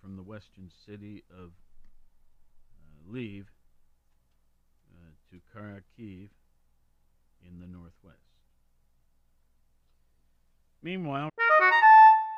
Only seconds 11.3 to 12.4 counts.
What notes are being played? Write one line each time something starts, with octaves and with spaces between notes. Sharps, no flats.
A#4
D#5
F#4
A#5
A5